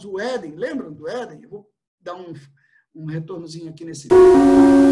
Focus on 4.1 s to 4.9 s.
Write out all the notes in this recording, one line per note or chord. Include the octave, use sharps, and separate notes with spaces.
F4 F#4
C#4
C#4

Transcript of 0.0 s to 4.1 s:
o Éden, lembram do Éden? Eu vou dar um, um retornozinho aqui nesse